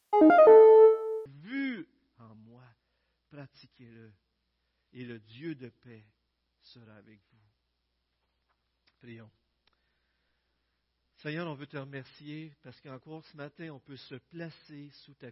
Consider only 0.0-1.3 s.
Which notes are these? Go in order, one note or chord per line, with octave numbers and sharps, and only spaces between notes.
G#4
D#4
F5
D#5
A4